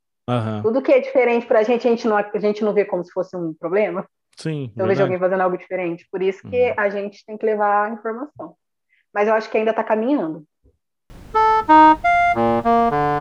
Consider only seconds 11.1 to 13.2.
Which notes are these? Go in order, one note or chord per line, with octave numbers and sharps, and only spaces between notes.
A4
D#4
F5
A#2
A#3
D3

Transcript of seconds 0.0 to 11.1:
Uhum. Tudo que é diferente pra gente, a gente, não, a gente não vê como se fosse um problema. Sim. Eu vejo alguém fazendo algo diferente. Por isso que uhum. a gente tem que levar a informação. Mas eu acho que ainda tá caminhando.